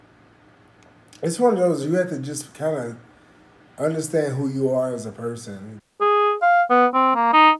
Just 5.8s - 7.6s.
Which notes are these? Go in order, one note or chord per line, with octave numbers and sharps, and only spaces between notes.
G#4
F5
B3
C4
A#3
D#4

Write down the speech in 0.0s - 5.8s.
it's one of those you have to just kind of understand who you are as a person